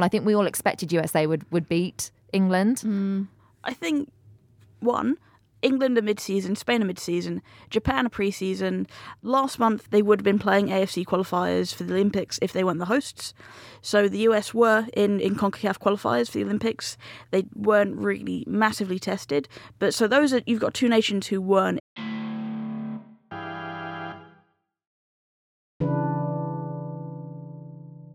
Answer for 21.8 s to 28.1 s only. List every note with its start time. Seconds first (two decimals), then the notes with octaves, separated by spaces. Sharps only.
21.98 D2 A2
23.31 G2 E3 G#4 F5 G5
25.80 C#3 E3 D4 B4